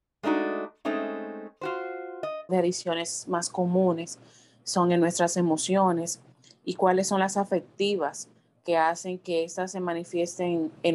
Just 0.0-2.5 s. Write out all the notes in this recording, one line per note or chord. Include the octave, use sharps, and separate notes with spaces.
G#3 A3 D4 D#4 F#4
G#3 A3 C4 C#4 D#4
F4 F#4 C5
D#5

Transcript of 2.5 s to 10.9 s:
de adicciones más comunes son en nuestras emociones y cuáles son las afectivas que hacen que éstas se manifiesten en